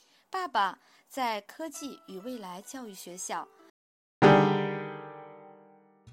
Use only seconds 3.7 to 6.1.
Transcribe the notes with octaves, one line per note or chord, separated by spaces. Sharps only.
D3 D#3 G3 G4 G#4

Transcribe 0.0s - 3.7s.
爸爸在科技与未来教育学校